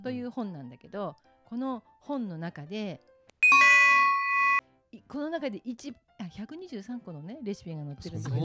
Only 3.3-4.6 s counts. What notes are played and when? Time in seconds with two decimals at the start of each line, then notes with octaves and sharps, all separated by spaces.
3.43 D#7
3.52 C#6
3.61 B6
3.70 D#7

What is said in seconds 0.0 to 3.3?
という本なんだけど、この本の中で